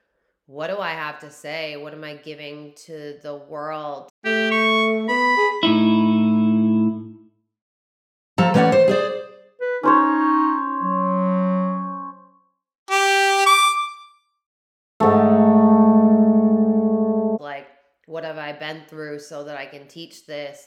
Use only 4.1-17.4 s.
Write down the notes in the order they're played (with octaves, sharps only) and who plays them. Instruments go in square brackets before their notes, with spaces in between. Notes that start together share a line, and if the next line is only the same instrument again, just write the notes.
[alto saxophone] A3 [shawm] G4
[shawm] C#6
[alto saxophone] B3 [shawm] B5
[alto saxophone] G#4
[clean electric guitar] A2 D#4 E4
[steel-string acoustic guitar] F3 A4 A#5
E3 A3 C#4 C#5 D5 F#5
C5
G#4 C5 D5
[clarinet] B4
[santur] C#4 C5 C#5 [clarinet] D#4
[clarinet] F#3
[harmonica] G4
D6
[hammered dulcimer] G#2 A3